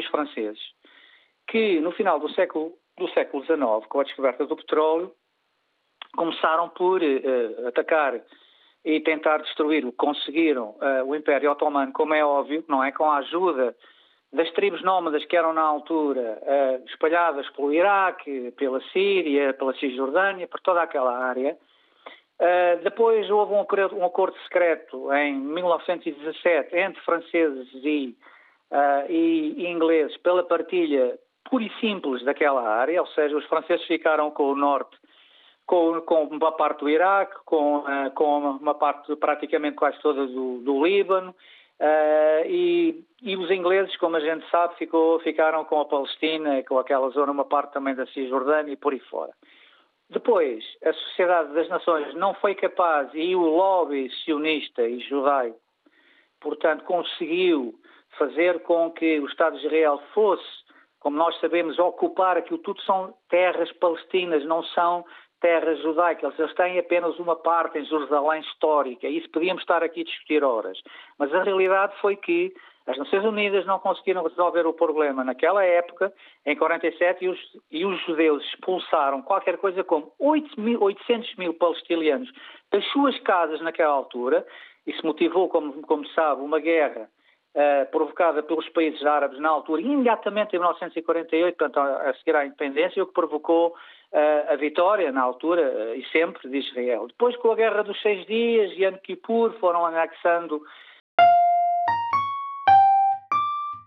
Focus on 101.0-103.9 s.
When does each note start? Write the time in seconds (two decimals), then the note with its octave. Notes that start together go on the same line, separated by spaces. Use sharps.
101.19 F5
101.88 A#5
102.13 C#6
102.68 G5
103.32 D6